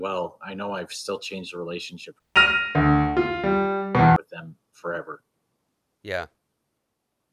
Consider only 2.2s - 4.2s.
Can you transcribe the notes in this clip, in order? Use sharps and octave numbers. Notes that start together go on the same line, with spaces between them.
F6 A#6 D#7 F7
D2
F4
G3
E2 B2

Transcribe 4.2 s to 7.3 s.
with them forever." Yeah.